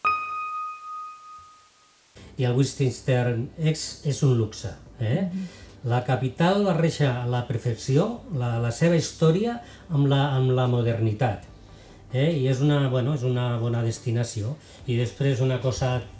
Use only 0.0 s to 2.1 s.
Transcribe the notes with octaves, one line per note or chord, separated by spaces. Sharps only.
D#6 D#7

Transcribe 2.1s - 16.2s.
i el Westminster X és un luxe. Eh? La capital barreja la perfecció la, la seva història amb la, amb la modernitat. eh? i és una, bueno, és una bona destinació. I després una cosa